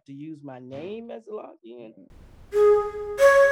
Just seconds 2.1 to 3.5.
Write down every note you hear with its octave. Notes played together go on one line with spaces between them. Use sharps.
G#4
C#5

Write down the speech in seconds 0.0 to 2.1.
to use my name as a login,